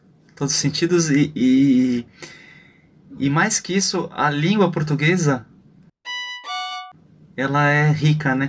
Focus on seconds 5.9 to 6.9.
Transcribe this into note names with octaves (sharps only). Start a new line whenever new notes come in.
B5
F#5 D6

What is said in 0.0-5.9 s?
todos os sentidos e, e, e mais que isso, a língua portuguesa